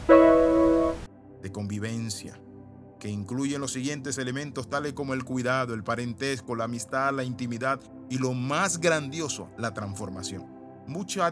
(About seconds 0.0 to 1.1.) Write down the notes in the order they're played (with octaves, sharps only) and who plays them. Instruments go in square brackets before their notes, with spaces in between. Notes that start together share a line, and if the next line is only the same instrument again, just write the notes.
[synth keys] E4 B4 C#5 D#5 E5 C#6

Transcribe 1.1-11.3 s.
de convivencia, que incluye los siguientes elementos tales como el cuidado, el parentesco, la amistad, la intimidad y lo más grandioso, la transformación. Mucha